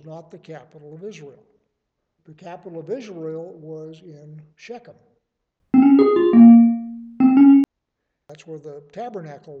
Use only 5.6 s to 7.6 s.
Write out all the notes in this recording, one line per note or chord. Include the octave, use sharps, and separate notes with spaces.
C4
C#4
G#4
F4
A#3
C4
C#4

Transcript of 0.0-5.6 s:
not the capital of Israel. The capital of Israel was in Shechem.